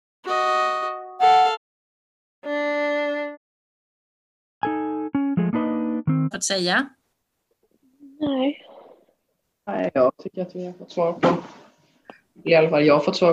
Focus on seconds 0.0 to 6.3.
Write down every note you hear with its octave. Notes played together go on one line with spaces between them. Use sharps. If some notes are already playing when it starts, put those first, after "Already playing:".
F#4 D#5
A4 F5 F#5
D4
D#4 A4 G#5
C#4
F3 G#3 A3 G#4
A#3 D4 D#4 B4 D#5
D#3 C4